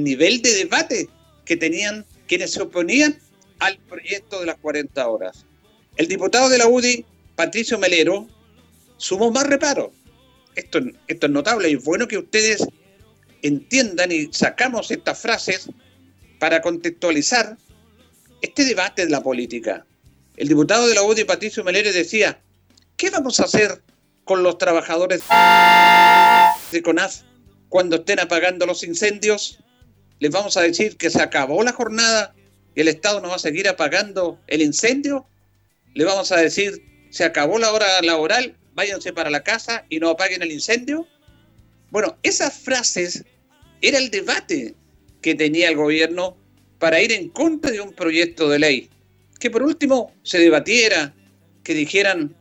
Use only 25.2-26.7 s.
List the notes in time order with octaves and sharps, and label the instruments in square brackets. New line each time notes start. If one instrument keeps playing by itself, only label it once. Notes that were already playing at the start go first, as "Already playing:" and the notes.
[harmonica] F5 A5 A#5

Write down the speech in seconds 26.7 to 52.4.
de CONAF cuando estén apagando los incendios? ¿Les vamos a decir que se acabó la jornada y el Estado no va a seguir apagando el incendio? ¿Le vamos a decir, se acabó la hora laboral, váyanse para la casa y no apaguen el incendio? Bueno, esas frases era el debate que tenía el gobierno para ir en contra de un proyecto de ley. Que por último se debatiera, que dijeran